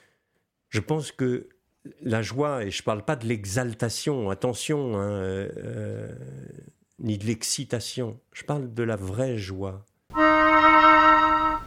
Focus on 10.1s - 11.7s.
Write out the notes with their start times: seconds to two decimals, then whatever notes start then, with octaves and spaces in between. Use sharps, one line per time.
10.14 D#4 A#5 C6 E6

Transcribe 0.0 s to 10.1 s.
Je pense que la joie, et je parle pas de l'exaltation, attention, hein, euh, ni de l'excitation. Je parle de la vraie joie,